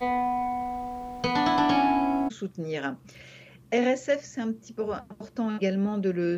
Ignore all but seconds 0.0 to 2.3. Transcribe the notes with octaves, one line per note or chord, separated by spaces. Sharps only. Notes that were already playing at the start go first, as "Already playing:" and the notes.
Already playing: B3
B3
D4
E4
D4
C#4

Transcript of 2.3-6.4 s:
soutenir. RSF, c'est un petit peu important également de le